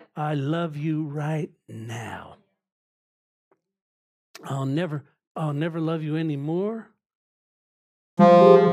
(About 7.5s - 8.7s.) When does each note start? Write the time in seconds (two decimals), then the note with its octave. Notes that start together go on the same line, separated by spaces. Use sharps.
8.19 F3 G3
8.41 G4 G#4